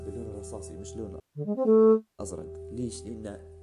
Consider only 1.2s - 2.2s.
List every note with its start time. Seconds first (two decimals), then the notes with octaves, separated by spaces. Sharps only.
1.35 D3
1.46 G#3
1.56 C4
1.66 A3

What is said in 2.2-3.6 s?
أزرق. ليش؟ لأن